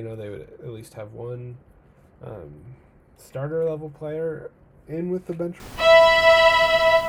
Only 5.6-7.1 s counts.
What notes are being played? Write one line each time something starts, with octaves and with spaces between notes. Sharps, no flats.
E5 B5